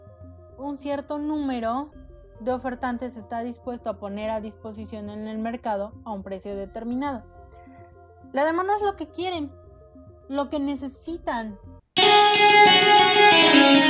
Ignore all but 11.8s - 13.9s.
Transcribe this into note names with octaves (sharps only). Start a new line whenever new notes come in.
F#4
G#4
G#4
G#4
F#4
G#4
F#4
G#4
E4
D#4
C#4
D#4